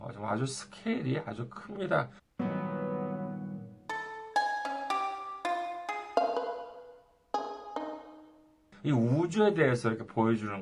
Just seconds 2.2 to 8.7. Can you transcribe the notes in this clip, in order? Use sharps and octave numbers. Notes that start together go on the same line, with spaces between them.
G2 A#2 D#3 F#3 B3
A4
G#5
C#4
G4
F4
G#4
F5
B4
G#4
D#4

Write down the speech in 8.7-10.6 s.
이 우주에 대해서 이렇게 보여주는